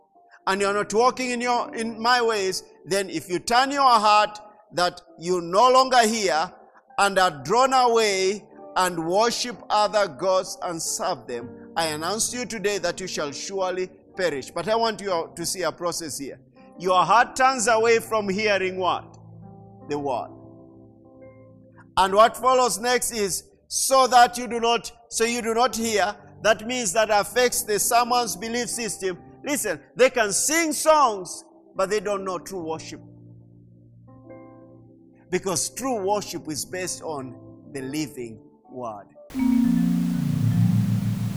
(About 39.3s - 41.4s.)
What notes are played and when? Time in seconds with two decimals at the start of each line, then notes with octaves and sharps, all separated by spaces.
39.34 C4
39.39 A#3
39.52 A#3
39.64 F3
39.77 F3
40.14 D3
40.24 A#2
40.33 A2
40.42 A#2
40.52 F3
40.61 G3
40.70 F3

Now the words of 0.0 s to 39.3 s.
and you're not walking in your in my ways, then if you turn your heart that you no longer hear and are drawn away and worship other gods and serve them, I announce to you today that you shall surely perish. But I want you to see a process here. Your heart turns away from hearing what? The word. And what follows next is so that you do not so you do not hear that means that affects the someone's belief system listen they can sing songs but they don't know true worship because true worship is based on the living word